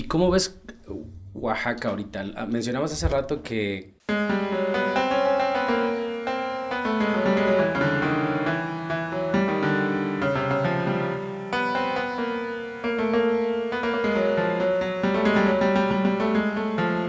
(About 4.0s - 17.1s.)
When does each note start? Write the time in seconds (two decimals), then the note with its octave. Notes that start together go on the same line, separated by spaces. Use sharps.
4.09 G#3
4.29 G3
4.52 F#3
4.74 B3
4.96 C4
5.11 C#4
5.25 C#4
5.40 C4
5.55 B3
5.68 A#3
6.27 C4
6.71 B3
6.85 A3
7.00 G#3
7.14 F#3
7.26 G3
7.37 G#3
7.47 F#3
7.59 E3
7.75 C#3
7.81 D3
8.02 D#3
8.46 E3
8.90 E3
9.12 F#3
9.34 G3
9.48 D#3
9.63 D3
10.22 C#3
10.35 C3
10.51 C#3
10.65 F3
10.87 G3
11.53 B3
11.75 C4
11.96 B3
12.18 A#3
12.84 A#3
12.98 A3
13.13 A#3
13.72 B3
13.83 A#3
13.94 A#3
14.04 G#3
14.15 F#3
14.37 F3
14.60 F#3
14.81 F#3
15.03 G3
15.14 A3
15.25 G#3
15.36 G3
15.46 F#3
15.61 G3
15.76 G3
15.91 G3
16.05 G3
16.20 A3
16.35 G#3
16.56 A3
16.78 F3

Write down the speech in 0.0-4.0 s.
cómo ves Oaxaca ahorita? Ah, mencionabas hace rato que